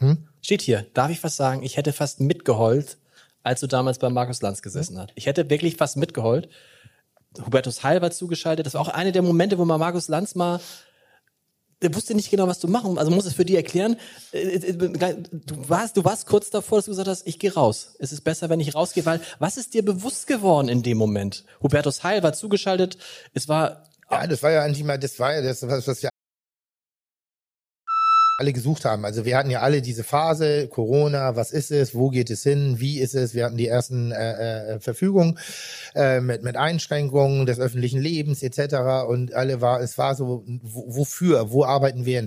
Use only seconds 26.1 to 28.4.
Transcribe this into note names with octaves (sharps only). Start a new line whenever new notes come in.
E6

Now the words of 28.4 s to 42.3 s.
alle gesucht haben. Also wir hatten ja alle diese Phase, Corona, was ist es, wo geht es hin, wie ist es? Wir hatten die ersten äh, äh, Verfügungen äh, mit, mit Einschränkungen des öffentlichen Lebens etc. Und alle war, es war so, wofür, wo arbeiten wir denn?